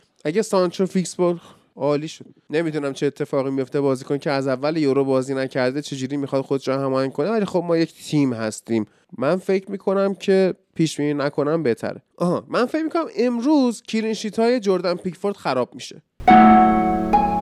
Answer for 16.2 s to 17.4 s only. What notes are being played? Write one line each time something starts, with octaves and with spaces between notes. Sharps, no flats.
F#3 A3 E4 F#5
G#5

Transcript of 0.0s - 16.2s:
اگه سانچو fix بود عالی شد. نمی‌دونم چه اتفاقی میفته بازیکن که از اول یورو بازی نکرده چجوری می‌خواد خودش رو هماهنگ کنه ولی خب ما یک تیم هستیم. من فکر می‌کنم که پیش بینی نکنم بهتره. آها من فکر می‌کنم امروز clean sheet های جردن پیکفورد خراب میشه.